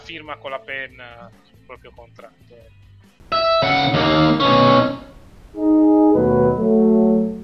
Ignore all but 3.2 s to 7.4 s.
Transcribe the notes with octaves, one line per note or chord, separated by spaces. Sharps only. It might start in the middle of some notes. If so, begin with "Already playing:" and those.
E5
C#3 F#5
D#2 A#3
B2 C#4
D#4 G#4
D#2 B2 D#3 F#3 A3 B4
F#3 A3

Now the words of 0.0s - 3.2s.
firma con la penna proprio contratto.